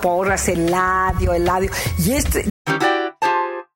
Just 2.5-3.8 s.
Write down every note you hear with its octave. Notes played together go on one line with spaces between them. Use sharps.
D#3 E3 G3 C#4 G4
E4 F#4 G4 A4 D5 G5
F4 G4 G#4 C5 A5